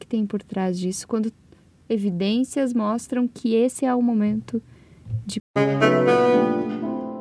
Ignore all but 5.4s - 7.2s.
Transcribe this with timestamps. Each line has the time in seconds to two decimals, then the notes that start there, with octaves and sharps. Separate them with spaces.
5.56 C#3 G#3
5.81 F#3 A3 B3 D#4
6.06 A#2 B3
6.32 F3 A3 D4 G4
6.57 A3
6.82 C4 E4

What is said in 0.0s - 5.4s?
que tem por trás disso? Quando evidências mostram que esse é o momento de